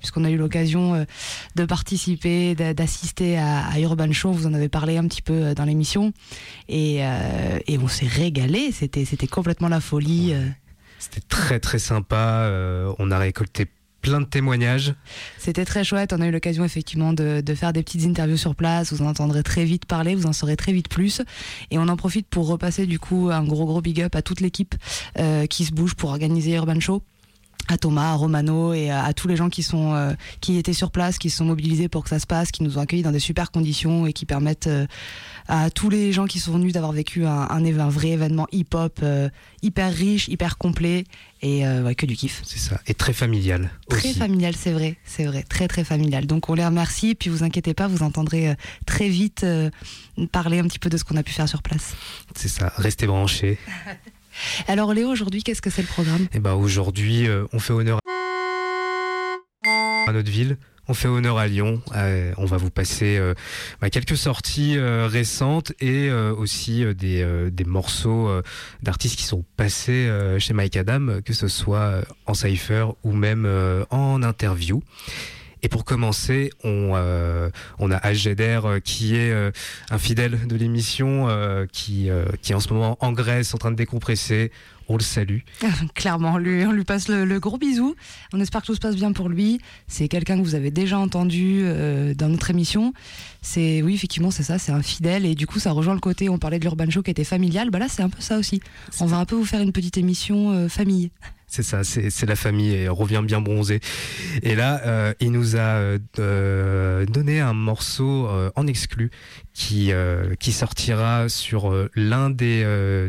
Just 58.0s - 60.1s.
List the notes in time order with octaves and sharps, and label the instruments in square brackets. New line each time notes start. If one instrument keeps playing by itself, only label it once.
[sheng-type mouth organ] F#4 C6
[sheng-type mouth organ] A3 [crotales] C7